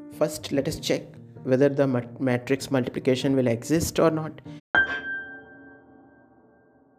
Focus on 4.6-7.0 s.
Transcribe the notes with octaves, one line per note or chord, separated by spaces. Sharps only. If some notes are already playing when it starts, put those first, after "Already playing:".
G6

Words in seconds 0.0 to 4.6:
first let us check whether the matrix multiplication will exist or not